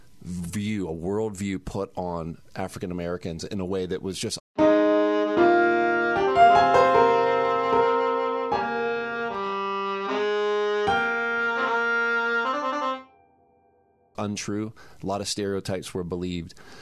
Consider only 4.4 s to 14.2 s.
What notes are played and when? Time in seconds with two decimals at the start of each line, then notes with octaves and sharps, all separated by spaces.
4.58 C3 G#3 D#4
5.25 G#3
5.37 G3 A#3 F4
6.16 D4 G4
6.27 C4
6.36 F5
6.39 A#3
6.50 G#3 C4
6.55 G#5
6.74 C5
6.95 A#4
7.73 A#4
8.52 G3 A#3 G#5
9.30 G3
10.08 C3 G#3
10.87 A#3 G5
11.57 C4
11.66 A#3
12.45 C4
12.53 D4
12.63 C4
12.72 D4
12.81 C4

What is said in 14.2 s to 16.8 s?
untrue. A lot of stereotypes were believed.